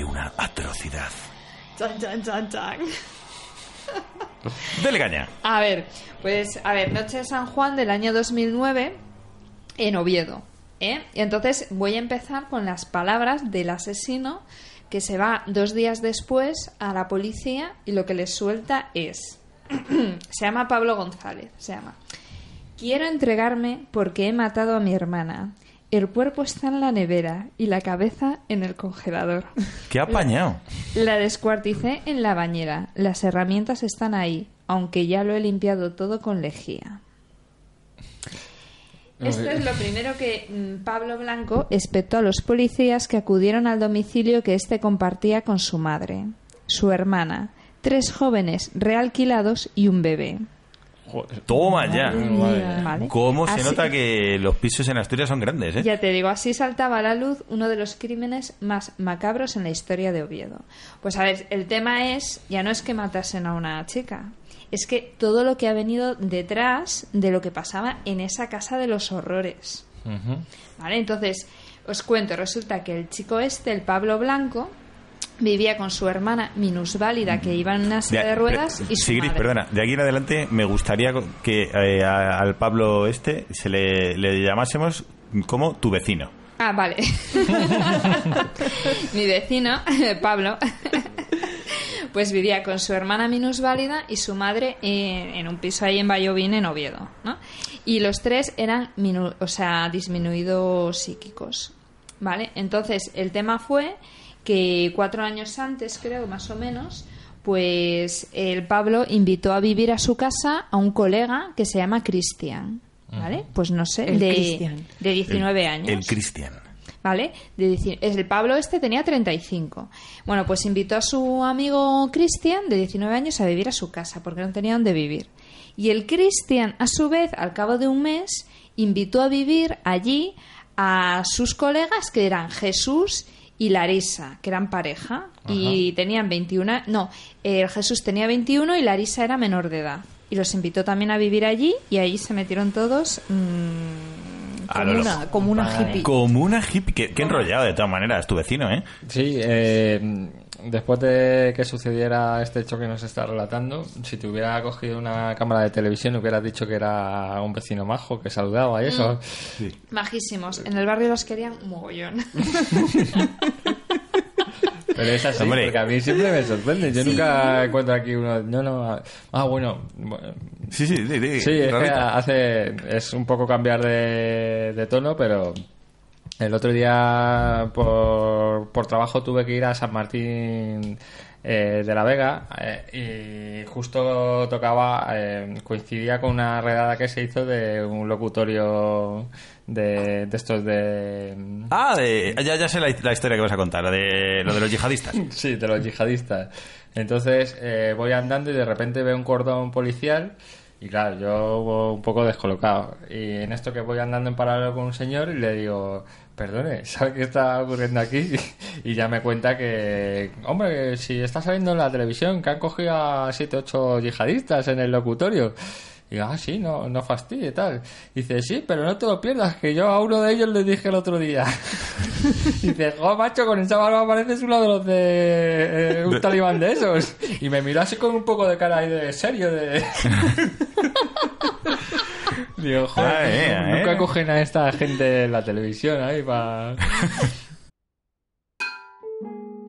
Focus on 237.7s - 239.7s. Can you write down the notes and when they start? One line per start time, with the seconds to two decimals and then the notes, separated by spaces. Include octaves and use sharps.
238.60 G4 A5 B5 F6 G6 D#7
239.03 A4
239.21 G#3 A#3 G#4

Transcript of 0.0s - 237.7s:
una atrocidad. Chan, chan, chan, chan. Dele caña. A ver, pues, a ver, Noche de San Juan del año 2009 en Oviedo. ¿eh? Y entonces voy a empezar con las palabras del asesino que se va dos días después a la policía y lo que les suelta es. se llama Pablo González, se llama. Quiero entregarme porque he matado a mi hermana. El cuerpo está en la nevera y la cabeza en el congelador. ¿Qué apañado? La descuarticé en la bañera. Las herramientas están ahí, aunque ya lo he limpiado todo con lejía. Esto es lo primero que mm, Pablo Blanco espetó a los policías que acudieron al domicilio que éste compartía con su madre, su hermana, tres jóvenes realquilados y un bebé. Toma ya. ¿Vale? ¿Cómo se Así- nota que los pisos en Asturias son grandes, eh? Ya te digo, así saltaba a la luz uno de los crímenes más macabros en la historia de Oviedo. Pues a ver, el tema es, ya no es que matasen a una chica, es que todo lo que ha venido detrás de lo que pasaba en esa casa de los horrores. ¿Vale? Entonces, os cuento, resulta que el chico este, el Pablo Blanco, vivía con su hermana minusválida que iba en una silla de ruedas y su Sigrid, madre. perdona, de aquí en adelante me gustaría que eh, a- al Pablo este se le, le llamásemos como tu vecino. Ah, vale. Mi vecino, Pablo, pues vivía con su hermana minusválida y su madre en, en un piso ahí en Bayovín, en Oviedo, ¿no? Y los tres eran, minu- o sea, disminuidos psíquicos, ¿vale? Entonces, el tema fue que cuatro años antes, creo, más o menos, pues el Pablo invitó a vivir a su casa a un colega que se llama Cristian, ¿vale? Pues no sé, El de, de 19 El- años. El Cristian. ¿Vale? De es el Pablo este tenía 35. Bueno, pues invitó a su amigo Cristian de 19 años a vivir a su casa porque no tenía dónde vivir. Y el Cristian, a su vez, al cabo de un mes, invitó a vivir allí a sus colegas que eran Jesús y Larisa, que eran pareja y tenían 21. No, el Jesús tenía 21 y Larisa era menor de edad. Y los invitó también a vivir allí y ahí se metieron todos mm, Como una, como una Vale. hippie. Como una hippie. Qué, qué enrollado de todas maneras, tu vecino, ¿eh? Sí, eh, después de que sucediera este hecho que nos está relatando, si te hubiera cogido una cámara de televisión, hubieras dicho que era un vecino majo que saludaba y eso. majísimos. En el barrio los querían mogollón. Pero es así, Hombre. porque a mí siempre me sorprende. Yo nunca encuentro aquí uno. No, no. Ah, bueno. bueno, Sí, sí, sí. Sí, Sí, es que hace. Es un poco cambiar de, de tono, pero. El otro día por, por trabajo tuve que ir a San Martín eh, de la Vega eh, y justo tocaba, eh, coincidía con una redada que se hizo de un locutorio de, de estos de... Ah, de- ya, ya sé la, la historia que vas a contar, la de lo de los yihadistas. Sí, de los yihadistas. Entonces eh, voy andando y de repente veo un cordón policial y claro, yo un poco descolocado. Y en esto que voy andando en paralelo con un señor y le digo, perdone, ¿sabe qué está ocurriendo aquí? Y ya me cuenta que, hombre, si está saliendo en la televisión que han cogido a 7, 8 yihadistas en el locutorio. Y digo, ah, sí, no, no fastidie y tal. Dice, sí, pero no te lo pierdas, que yo a uno de ellos le dije el otro día. Dice, jo, macho, con esa barba pareces uno de los de eh, un talibán de esos. Y me miró así con un poco de cara ahí de serio, de... Digo, joder, Ah, eh, nunca eh. cogen a esta gente en la televisión ahí para...